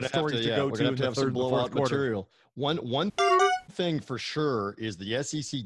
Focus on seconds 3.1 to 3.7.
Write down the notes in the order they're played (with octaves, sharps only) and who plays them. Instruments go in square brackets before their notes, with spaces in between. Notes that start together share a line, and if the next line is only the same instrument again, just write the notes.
[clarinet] G4 [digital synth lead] F5
[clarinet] F#4
[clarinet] G4 [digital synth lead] F#5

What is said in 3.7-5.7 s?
thing for sure is the SEC